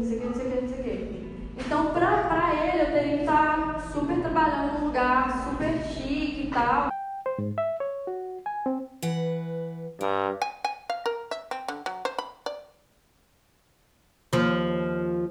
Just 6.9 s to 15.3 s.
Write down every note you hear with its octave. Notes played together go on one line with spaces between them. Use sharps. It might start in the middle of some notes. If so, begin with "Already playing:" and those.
G5
C5
G#2
E5
C#5
F#4
G#5
C4
E3 B4 F#5
G2 A#4
G#5
G#5
F5
A#4
E5
C4
D3
F#3
C5
B5
D5
D#2 F3